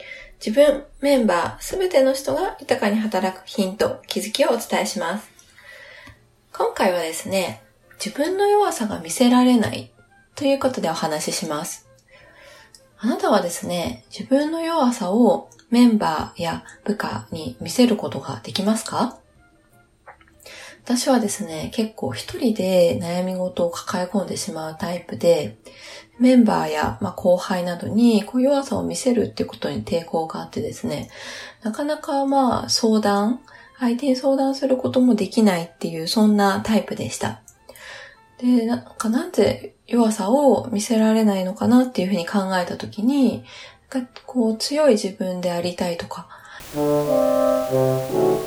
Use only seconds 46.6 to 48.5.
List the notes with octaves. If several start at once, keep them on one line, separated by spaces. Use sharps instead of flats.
D3
C4 D5 D#5
C3
C3 D#3 E3 A3 C#4 F#4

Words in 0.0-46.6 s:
自分、メンバー、すべての人が豊かに働くヒント、気づきをお伝えします。今回はですね、自分の弱さが見せられないということでお話しします。あなたはですね、自分の弱さをメンバーや部下に見せることができますか？私はですね、結構一人で悩み事を抱え込んでしまうタイプで、メンバーや、まあ、後輩などにこう弱さを見せるっていうことに抵抗があってですね、なかなかまあ相談、相手に相談することもできないっていう、そんなタイプでした。で、なんかなぜ弱さを見せられないのかなっていうふうに考えたときに、なんかこう強い自分でありたいとか、